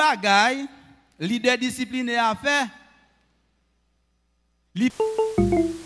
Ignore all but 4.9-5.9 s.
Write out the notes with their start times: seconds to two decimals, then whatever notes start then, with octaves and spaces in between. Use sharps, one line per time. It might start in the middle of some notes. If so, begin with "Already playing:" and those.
5.00 A4
5.18 A4
5.38 B1 A2 G3 F4
5.52 F4
5.57 E4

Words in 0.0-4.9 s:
bagaille, leader discipliné à faire, lui